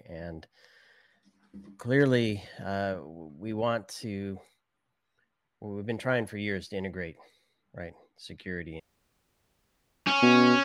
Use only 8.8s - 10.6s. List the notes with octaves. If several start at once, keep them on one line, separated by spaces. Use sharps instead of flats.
C#4
B2